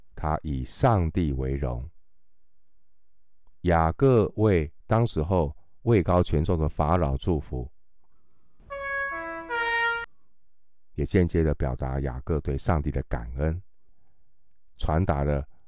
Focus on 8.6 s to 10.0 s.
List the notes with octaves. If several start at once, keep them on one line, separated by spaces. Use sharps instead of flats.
C#5
E4
A#4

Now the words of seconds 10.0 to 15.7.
也间接的表达雅各对上帝的感恩，传达了